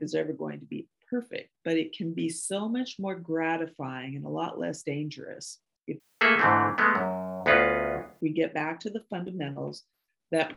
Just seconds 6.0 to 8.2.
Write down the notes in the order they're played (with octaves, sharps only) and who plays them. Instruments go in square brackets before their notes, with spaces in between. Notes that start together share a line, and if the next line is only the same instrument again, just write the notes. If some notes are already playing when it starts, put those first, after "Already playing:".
[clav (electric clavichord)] A3 A#3 G#4 A4 E5
G#2 D3 E3 A3 C4
G#3 A3 B3
F#2
D2 B3 C#4 F4 B4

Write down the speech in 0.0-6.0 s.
is ever going to be perfect, but it can be so much more gratifying and a lot less dangerous if